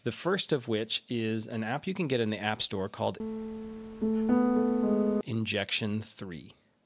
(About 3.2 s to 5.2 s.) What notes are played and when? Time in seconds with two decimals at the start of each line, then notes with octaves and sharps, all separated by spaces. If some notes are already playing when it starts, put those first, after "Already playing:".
Already playing: A3
4.02 A3
4.29 B3
4.56 A3
4.83 G#3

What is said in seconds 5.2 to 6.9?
Injection 3.